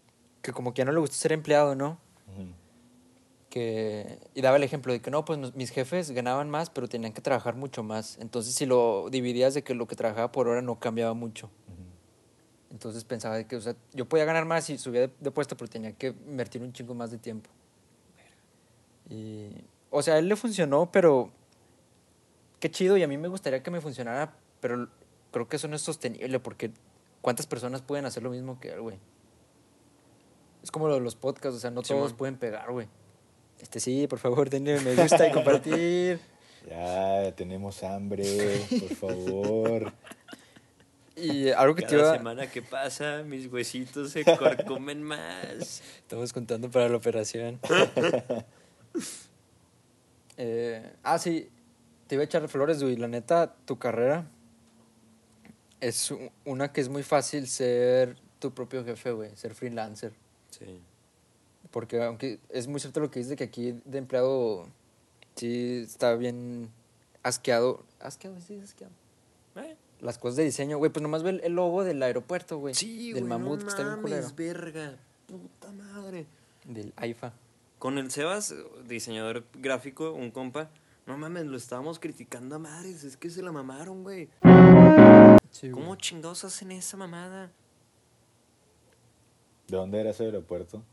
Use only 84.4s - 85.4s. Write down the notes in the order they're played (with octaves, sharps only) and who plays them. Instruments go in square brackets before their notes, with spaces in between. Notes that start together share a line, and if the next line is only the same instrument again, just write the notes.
[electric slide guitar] F2 C3 F#3 [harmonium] F#4
[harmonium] D#4
[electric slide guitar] A#2 G#3 C#4 F#4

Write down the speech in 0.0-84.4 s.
que como que ya no le gusta ser empleado, ¿no? Que y daba el ejemplo de que no, pues mis jefes ganaban más, pero tenían que trabajar mucho más. Entonces, si lo dividías de que lo que trabajaba por hora no cambiaba mucho. Entonces pensaba de que, o sea, yo podía ganar más y subía de, de puesto, pero tenía que invertir un chingo más de tiempo. Y, o sea, a él le funcionó, pero qué chido y a mí me gustaría que me funcionara, pero creo que eso no es sostenible porque ¿cuántas personas pueden hacer lo mismo que él, güey? Es como lo de los podcasts, o sea, no todos pueden pegar, güey. Este sí, por favor, denle me gusta y compartir. Ya tenemos hambre, por favor. Y algo que te Cada iba... semana que pasa, mis huesitos se corcomen más. Estamos contando para la operación. Eh, ah, sí. Te iba a echar flores, güey. La neta, tu carrera es una que es muy fácil ser tu propio jefe, güey. Ser freelancer. Sí. Porque aunque es muy cierto lo que dices de que aquí de empleado sí está bien asqueado. ¿Asqueado? Sí, asqueado. Eh, Las cosas de diseño, güey. Pues nomás ve el, logo del aeropuerto, güey. Sí, Del güey, mamut no que está bien culero. verga. Puta madre. Del AIFA. Con el Sebas, diseñador gráfico, un compa, no mames, lo estábamos criticando a madres, es que se la mamaron, güey.